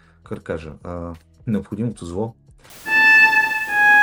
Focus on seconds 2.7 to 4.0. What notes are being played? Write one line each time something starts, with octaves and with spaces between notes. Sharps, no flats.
A5
G#5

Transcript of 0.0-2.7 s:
как кажа, а, необходимото зло.